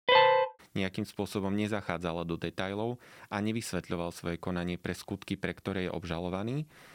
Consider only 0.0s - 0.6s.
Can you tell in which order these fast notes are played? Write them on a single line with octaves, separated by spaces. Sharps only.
B4 C5 A5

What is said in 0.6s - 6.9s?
nejakým spôsobom nezachádzala do detajlov a nevysvetľoval svoje konanie pre skutky, pre ktoré je obžalovaný,